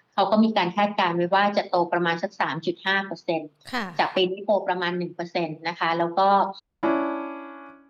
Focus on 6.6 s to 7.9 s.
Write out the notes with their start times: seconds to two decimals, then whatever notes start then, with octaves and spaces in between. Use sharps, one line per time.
6.83 C#4 D4 E4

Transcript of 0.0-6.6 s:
เขาก็มีการคาดการณ์ไว้ว่าจะโตประมาณสัก 3.5%จากปีนี้โตประมาณ 1%นะคะ แล้วก็